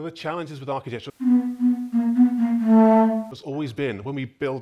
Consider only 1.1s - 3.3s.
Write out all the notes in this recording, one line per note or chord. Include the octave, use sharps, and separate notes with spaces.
C4
B3
B3
A#3
B3
A#3
A3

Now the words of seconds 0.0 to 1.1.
of the challenges with architecture